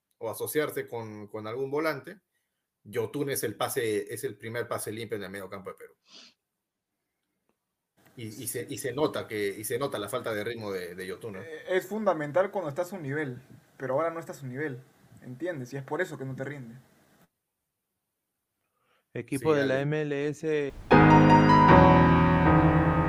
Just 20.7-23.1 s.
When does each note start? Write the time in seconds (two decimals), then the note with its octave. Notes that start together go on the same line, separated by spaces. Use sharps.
20.91 G#1 G#2 D#3 G#3 B3 G#5
21.10 A#5
21.30 A#5
21.49 B5
21.68 E2 B2 F#3 C#4
22.45 F#1 E2 D#3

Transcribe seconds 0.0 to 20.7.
o asociarse con, con algún volante, Yotun es el pase, es el primer pase limpio en el medio campo de Perú. Y, se, nota que y se nota la falta de ritmo de, Yotun. Eh, es fundamental cuando está a su nivel, pero ahora no está a su nivel, ¿entiendes? Y es por eso que no te rinde. Equipo de la MLS,